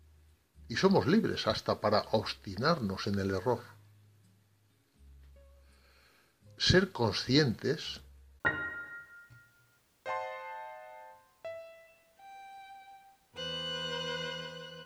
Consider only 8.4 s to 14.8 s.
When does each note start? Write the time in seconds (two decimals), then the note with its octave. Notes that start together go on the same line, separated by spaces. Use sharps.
8.45 F6 A#6
10.06 C5 D#5 F#5 A5 C6
11.45 E5
12.18 G5
13.35 E2 B4 C5 F#6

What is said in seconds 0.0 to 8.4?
Y somos libres hasta para obstinarnos en el error. Ser conscientes